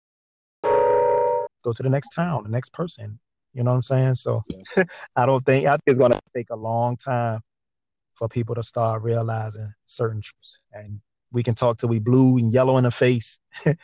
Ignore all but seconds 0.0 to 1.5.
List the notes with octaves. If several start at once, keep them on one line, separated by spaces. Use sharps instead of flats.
G#4 A4 B4 C#5 D5 A#5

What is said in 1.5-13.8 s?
go to the next town, the next person. You know what I'm saying? So I don't think I think it's gonna take a long time for people to start realizing certain truths. And we can talk till we blue and yellow in the face,